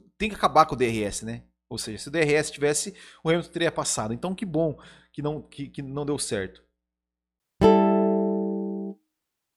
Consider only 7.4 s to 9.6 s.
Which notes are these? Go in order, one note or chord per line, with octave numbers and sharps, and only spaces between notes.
G3 E4 A4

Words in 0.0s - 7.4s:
tem que acabar com o DRS, né? Ou seja, se o DRS tivesse, o Hamilton teria passado. Então, que bom que não, que, que não deu certo.